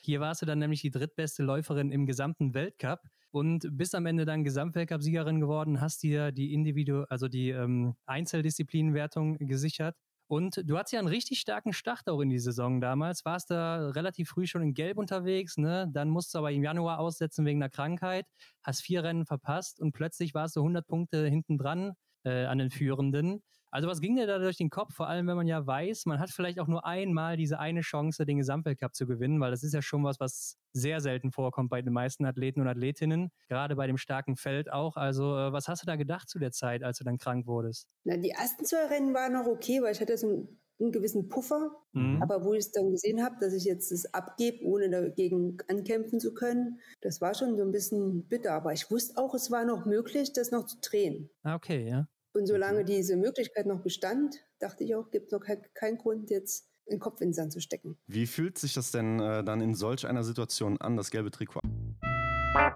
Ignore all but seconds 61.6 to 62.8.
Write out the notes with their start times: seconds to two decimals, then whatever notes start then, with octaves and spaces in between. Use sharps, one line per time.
61.64 A1
62.03 C#2 B2 E5
62.55 D#2 C#3 D4